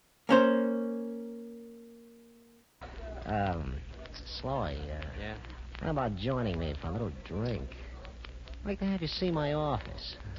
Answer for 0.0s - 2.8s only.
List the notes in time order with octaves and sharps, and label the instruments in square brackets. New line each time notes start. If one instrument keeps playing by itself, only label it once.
[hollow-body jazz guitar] A#3 C#4 C5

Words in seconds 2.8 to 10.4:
Um, Sloey, uh, Yeah? how about joining me for a little drink? I'd like to have you see my office.